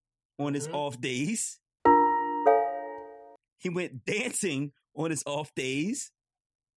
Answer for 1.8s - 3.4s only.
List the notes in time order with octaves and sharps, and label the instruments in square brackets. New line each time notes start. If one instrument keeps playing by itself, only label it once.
[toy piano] D4 F4 A#4 [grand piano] A#5
[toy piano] A4 C#5 F5 G#5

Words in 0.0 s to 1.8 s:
on his Mhm. off days.